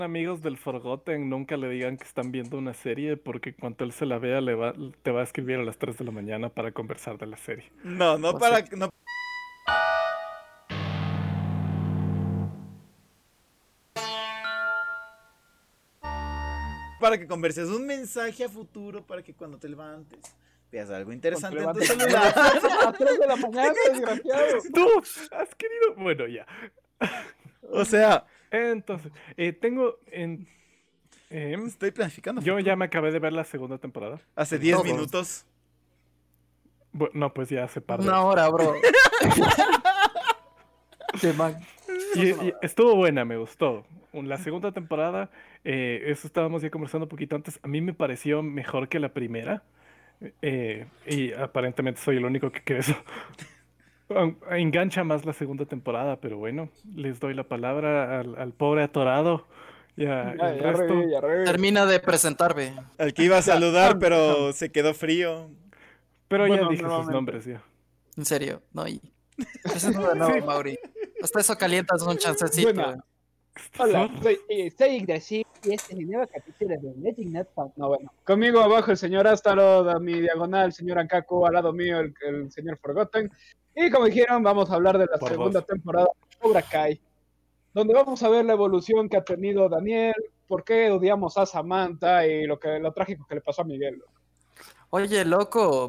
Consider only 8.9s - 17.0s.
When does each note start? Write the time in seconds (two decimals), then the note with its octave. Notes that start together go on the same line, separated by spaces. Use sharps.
9.08 B5
9.68 D#5 E5 F#5 G#5 A#5 D6 F#6
10.71 G2 D#3
13.96 A3
14.44 F6
16.04 D2 D4 A#5